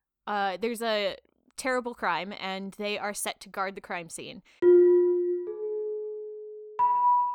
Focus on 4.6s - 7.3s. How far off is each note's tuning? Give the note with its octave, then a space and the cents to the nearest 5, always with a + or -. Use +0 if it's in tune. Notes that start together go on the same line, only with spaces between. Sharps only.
F4 +30
G#4 +40
B5 -15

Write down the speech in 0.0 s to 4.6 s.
uh, there's a terrible crime and they are set to guard the crime scene.